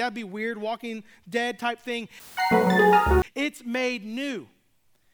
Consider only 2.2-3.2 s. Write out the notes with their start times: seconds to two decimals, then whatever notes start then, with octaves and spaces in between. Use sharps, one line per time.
2.37 F#5 A#5 C7
2.51 F#3 A3 B4
2.67 F#3 A6
2.79 G#4
2.93 A#5 D#6 F6
3.06 D2 F#4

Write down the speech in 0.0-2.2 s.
That'd be weird, walking dead type thing.